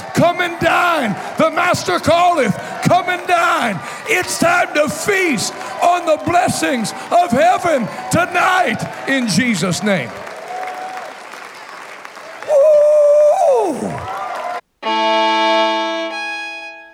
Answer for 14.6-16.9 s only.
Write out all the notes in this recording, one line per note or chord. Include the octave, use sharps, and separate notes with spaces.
A3 E4
G#5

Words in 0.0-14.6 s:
Come and dine. The master calleth, Come and dine. It's time to feast on the blessings of heaven tonight in Jesus' name. Woo!